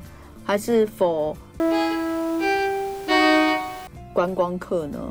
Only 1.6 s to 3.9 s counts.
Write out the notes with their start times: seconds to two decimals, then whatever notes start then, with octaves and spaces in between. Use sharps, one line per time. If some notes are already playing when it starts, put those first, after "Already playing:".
Already playing: E4
1.71 G#4
2.40 G4
3.09 D#4 F#4